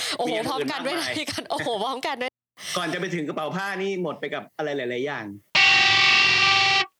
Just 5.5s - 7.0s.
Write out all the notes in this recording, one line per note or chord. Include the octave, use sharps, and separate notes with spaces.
F#4 G4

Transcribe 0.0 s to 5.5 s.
โอ้โหย่างพร้อมกันด้วยานะมาพี่กันโอ้โหพร้อมกันด้วยก่อนจะไปถึงกระเป๋าผ้านี่หมดไปกับอะไรหลาย ๆ อย่าง